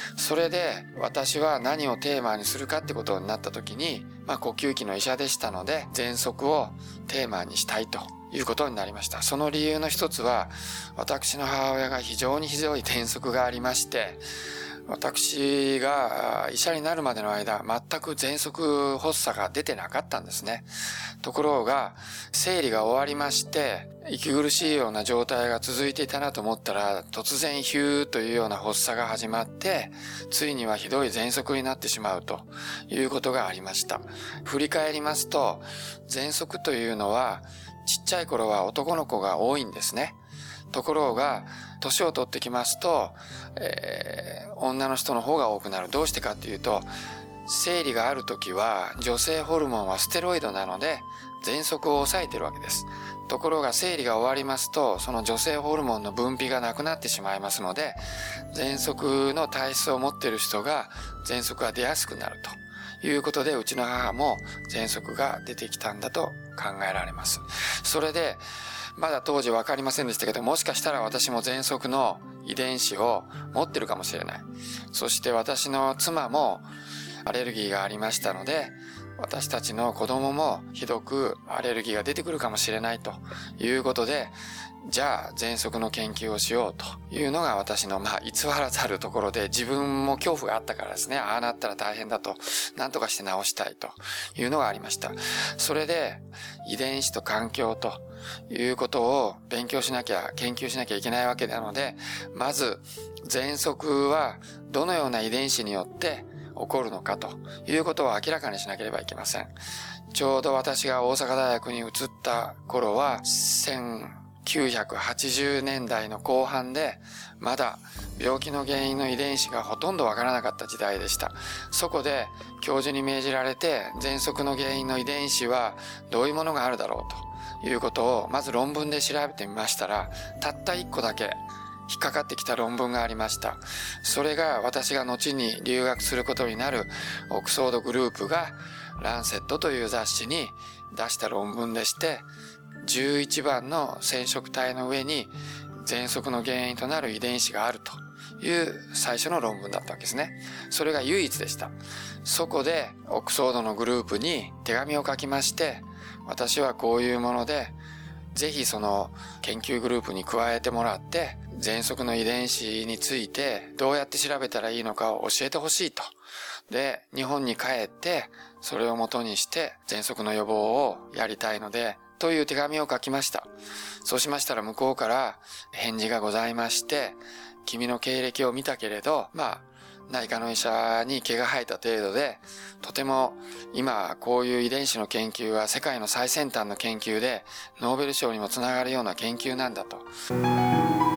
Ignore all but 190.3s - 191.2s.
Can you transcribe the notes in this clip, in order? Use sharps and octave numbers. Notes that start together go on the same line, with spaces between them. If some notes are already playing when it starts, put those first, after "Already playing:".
Already playing: E2 B2 F#3
G#5
F#5
G#2 E3 G#5
B5